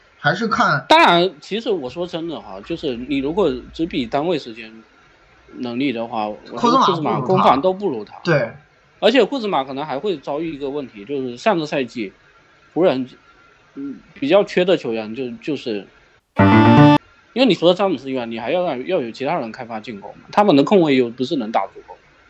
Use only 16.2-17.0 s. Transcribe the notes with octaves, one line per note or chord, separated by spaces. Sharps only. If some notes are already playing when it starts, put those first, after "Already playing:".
G2 D4
A2
A#2
D3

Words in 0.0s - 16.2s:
还是看。当然，其实我说真的哈，就是你如果只比单位时间能力的话，库兹马攻防都不如他。对。而且库兹马可能还会遭遇一个问题，就是上个赛季湖人嗯比较缺的球员就就是，